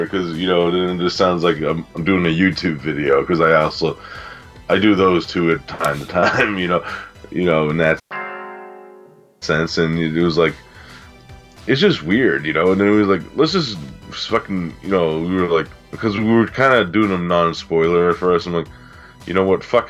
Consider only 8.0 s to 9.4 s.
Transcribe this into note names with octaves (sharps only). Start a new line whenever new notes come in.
F#3 G#3 C4 F5 A5